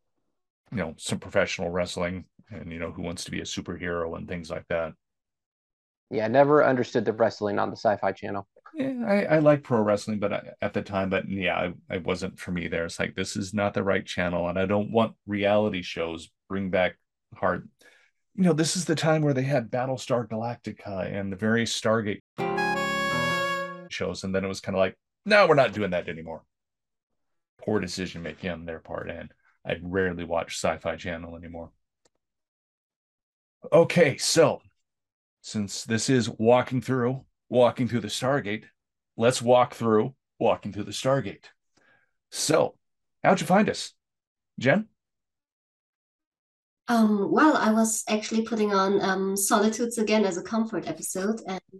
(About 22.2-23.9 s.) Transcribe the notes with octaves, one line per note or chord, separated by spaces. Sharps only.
C#2 F3 G4
G#5
C#5
E2 B2
F3